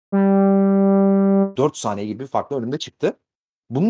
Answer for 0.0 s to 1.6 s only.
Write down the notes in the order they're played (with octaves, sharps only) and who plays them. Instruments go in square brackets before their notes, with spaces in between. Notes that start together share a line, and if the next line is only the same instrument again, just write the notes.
[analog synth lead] G3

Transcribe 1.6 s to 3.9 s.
4 saniye gibi bir farklı önünde çıktı. Bunun